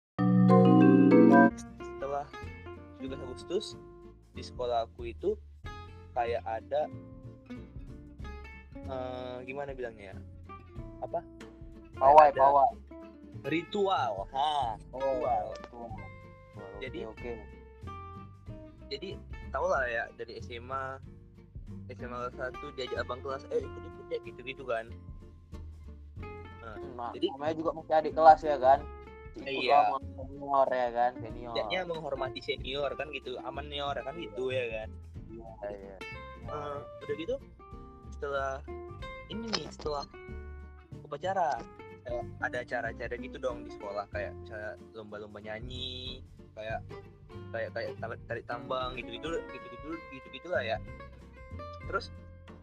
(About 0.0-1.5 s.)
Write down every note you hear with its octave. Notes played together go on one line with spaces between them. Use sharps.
B2 F#3 D4
F#4 A#4 C5 F#5 C6
C4 D#4
C#4 G4
A#3 C#4 D4 E4 G#4 B4
C#5 F5 B5 G6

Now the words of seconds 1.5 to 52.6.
setelah 17 Agustus di sekolah aku itu kayak ada eh, gimana bilangnya ya apa? Pawai ada pawai ritual. Ha oh Ritual. Oke, Jadi- oke. jadi tau lah ya dari SMA SMA kelas satu diajak abang kelas eh ikut ikut deh gitu gitu kan. Nah, Jadi- namanya juga masih adik kelas ya kan? Ikut Iya. senior ya kan? Senior. Tidaknya menghormati senior kan gitu aman senior kan gitu ya kan? Iya, iya. Eh, udah gitu setelah ini nih setelah upacara. Ada acara-acara gitu dong di sekolah kayak misalnya lomba-lomba nyanyi kayak kayak kayak tarik, tambang gitu gitu gitu gitu gitu gitu lah ya. Terus